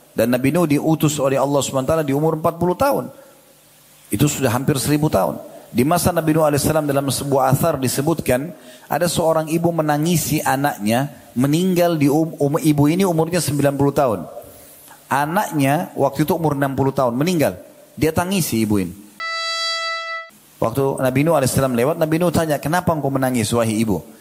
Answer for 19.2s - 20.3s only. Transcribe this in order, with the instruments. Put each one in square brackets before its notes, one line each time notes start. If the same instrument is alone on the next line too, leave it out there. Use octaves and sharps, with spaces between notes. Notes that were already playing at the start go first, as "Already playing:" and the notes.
Already playing: [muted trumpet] E5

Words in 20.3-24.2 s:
Waktu Nabi Nuh AS lewat, Nabi Nuh tanya, kenapa engkau menangis wahai ibu?